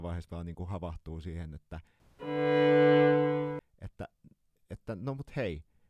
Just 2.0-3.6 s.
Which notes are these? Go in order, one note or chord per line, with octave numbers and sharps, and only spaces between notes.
D3 B4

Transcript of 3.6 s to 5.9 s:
että, että no mut hei,